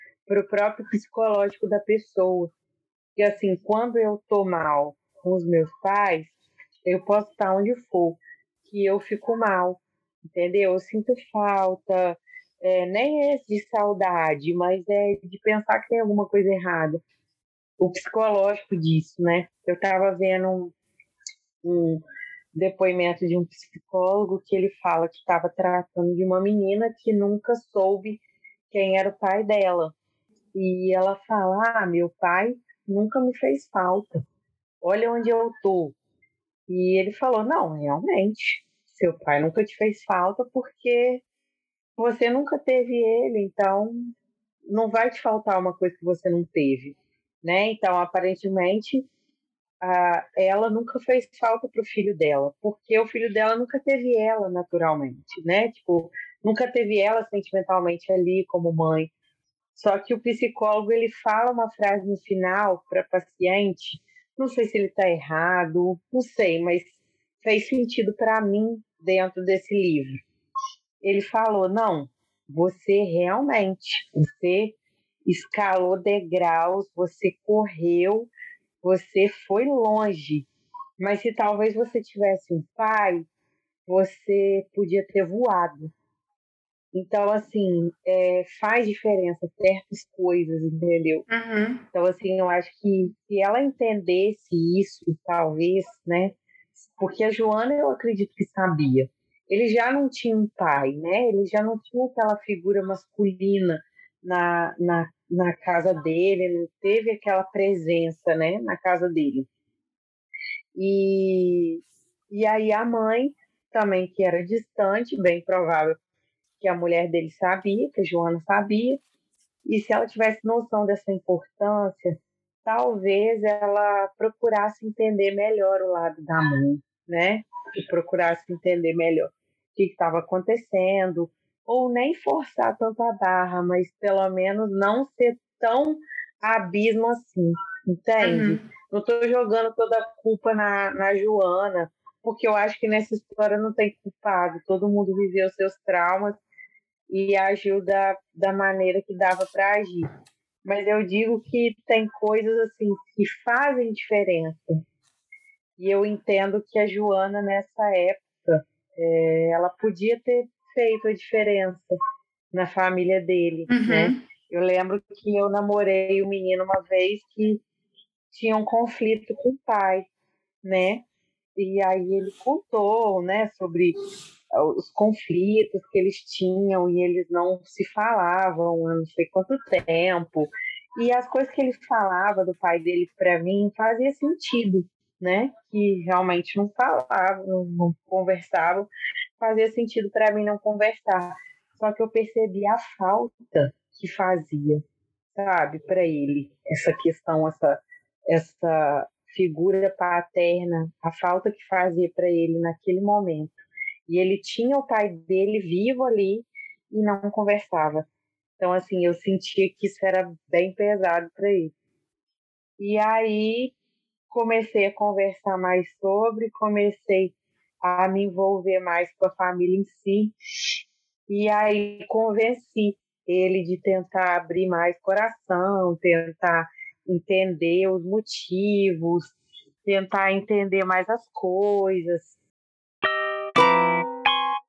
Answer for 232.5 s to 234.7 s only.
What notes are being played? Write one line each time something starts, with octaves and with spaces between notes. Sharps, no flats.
G4 D#5 E6
F3 C4 E4 B4 A#5 D6
G#5 C6 C#6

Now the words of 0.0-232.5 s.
para o próprio psicológico da pessoa. E assim, quando eu tô mal com os meus pais, eu posso estar onde for, que eu fico mal, entendeu? Eu sinto falta, é, nem é de saudade, mas é de pensar que tem alguma coisa errada. O psicológico disso, né? Eu estava vendo um, um depoimento de um psicólogo que ele fala que estava tratando de uma menina que nunca soube quem era o pai dela. E ela fala: Ah, meu pai nunca me fez falta. Olha onde eu tô. E ele falou: Não, realmente, seu pai nunca te fez falta porque você nunca teve ele, então não vai te faltar uma coisa que você não teve, né? Então, aparentemente, a, ela nunca fez falta pro filho dela, porque o filho dela nunca teve ela naturalmente, né? Tipo, nunca teve ela sentimentalmente ali como mãe. Só que o psicólogo ele fala uma frase no final para paciente, não sei se ele está errado, não sei, mas fez sentido para mim dentro desse livro. Ele falou: não, você realmente, você escalou degraus, você correu, você foi longe. Mas se talvez você tivesse um pai, você podia ter voado. Então, assim, é, faz diferença certas coisas, entendeu? Uhum. Então, assim, eu acho que se ela entendesse isso, talvez, né? Porque a Joana, eu acredito que sabia. Ele já não tinha um pai, né? Ele já não tinha aquela figura masculina na, na, na casa dele, não teve aquela presença, né? Na casa dele. E, e aí a mãe, também que era distante, bem provável que a mulher dele sabia, que a Joana sabia, e se ela tivesse noção dessa importância, talvez ela procurasse entender melhor o lado da mãe, né? E procurasse entender melhor. que estava acontecendo, ou nem forçar tanto a barra, mas pelo menos não ser tão abismo assim, entende? Uhum. Não estou jogando toda a culpa na, na Joana, porque eu acho que nessa história não tem culpado, todo mundo viveu seus traumas e agiu da, da maneira que dava para agir. Mas eu digo que tem coisas assim que fazem diferença. E eu entendo que a Joana, nessa época, é, ela podia ter feito a diferença na família dele, uhum. né? Eu lembro que eu namorei o um menino uma vez que tinha um conflito com o pai, né? E aí ele contou, né, sobre os conflitos que eles tinham e eles não se falavam há não sei quanto tempo. E as coisas que ele falava do pai dele para mim fazia sentido, né? Que realmente não falavam, não, não conversavam, fazia sentido para mim não conversar. Só que eu percebi a falta que fazia, sabe, para ele essa questão, essa essa figura paterna, a falta que fazia para ele naquele momento. E ele tinha o pai dele vivo ali e não conversava. Então, assim, eu sentia que isso era bem pesado para ele. E aí comecei a conversar mais sobre, comecei a me envolver mais com a família em si. E aí convenci ele de tentar abrir mais coração, tentar entender os motivos, tentar entender mais as coisas,